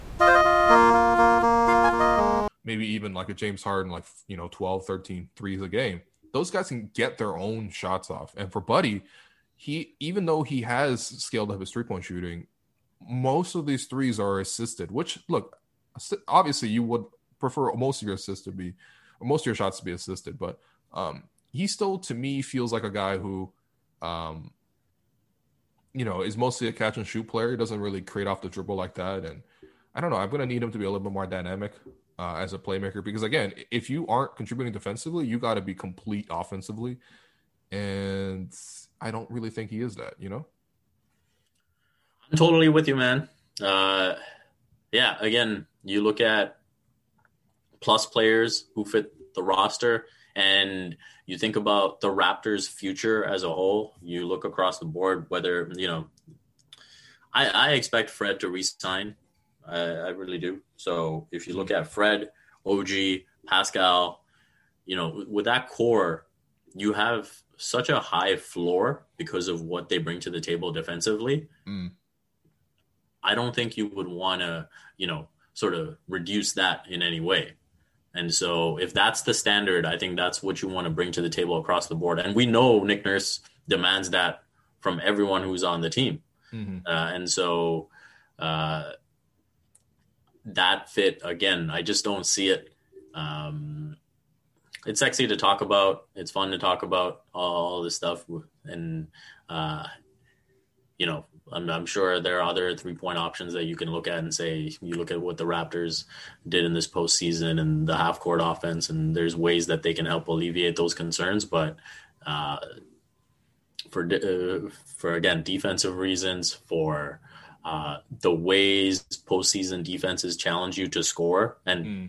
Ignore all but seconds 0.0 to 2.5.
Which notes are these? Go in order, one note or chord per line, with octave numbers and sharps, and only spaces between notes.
F4 D#5
C5
D#5
F4
A#3
F4
A#3
A#3
F4 F5
G#5
A#3
D#5
G#3